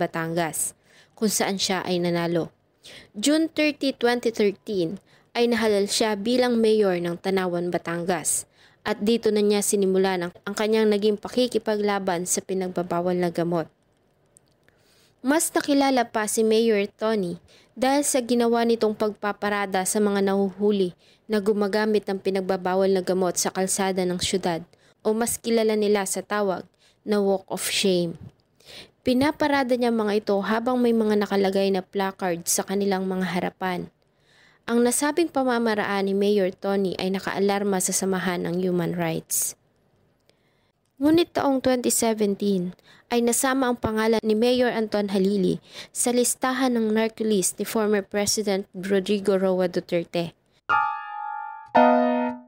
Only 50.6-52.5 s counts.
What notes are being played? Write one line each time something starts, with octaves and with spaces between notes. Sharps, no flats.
G#5 A5 D6 D#6 F6
B3 D#5 F5 F#5 A5 A#5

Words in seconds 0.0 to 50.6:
Batangas, kung saan siya ay nanalo. June 30, 2013 ay nahalal siya bilang mayor ng Tanawan, Batangas at dito na niya sinimulan ang, ang kanyang naging pakikipaglaban sa pinagbabawal na gamot. Mas nakilala pa si Mayor Tony dahil sa ginawa nitong pagpaparada sa mga nahuhuli na gumagamit ng pinagbabawal na gamot sa kalsada ng syudad o mas kilala nila sa tawag na Walk of Shame. Pinaparada niya mga ito habang may mga nakalagay na placard sa kanilang mga harapan. Ang nasabing pamamaraan ni Mayor Tony ay nakaalarma sa samahan ng human rights. Ngunit taong 2017 ay nasama ang pangalan ni Mayor Anton Halili sa listahan ng narcolist ni former President Rodrigo Roa Duterte.